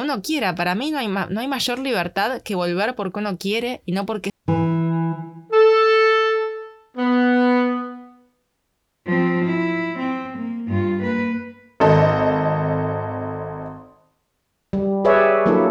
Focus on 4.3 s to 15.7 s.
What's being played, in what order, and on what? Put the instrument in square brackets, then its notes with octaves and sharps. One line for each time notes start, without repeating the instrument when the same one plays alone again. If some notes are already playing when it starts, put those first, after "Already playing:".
[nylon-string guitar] E3
[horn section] A4
B3
[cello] F3 C4
E4
C4
A#3
G2 F4
A#3 B4
[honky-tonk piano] G#1 A4 D#5
[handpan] G3
G4 G#4 B4 C#5 D5 E5
F#3 A#3 D4 E4 A4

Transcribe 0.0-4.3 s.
uno quiera. Para mí no hay, no hay mayor libertad que volver porque uno quiere y no porque